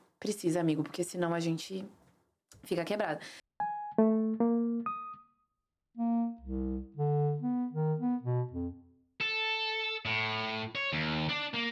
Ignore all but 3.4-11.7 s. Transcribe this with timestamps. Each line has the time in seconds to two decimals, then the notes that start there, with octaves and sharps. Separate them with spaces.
3.60 G#5
3.98 A3
4.40 A#3
4.86 D#6
5.97 A#3
6.41 C2
6.96 D3
7.42 B3
7.72 D#3
8.00 B3
8.22 B2
8.53 F2
9.21 A4
10.05 A2
10.75 C#5
10.93 D#2
11.29 D4
11.54 A#3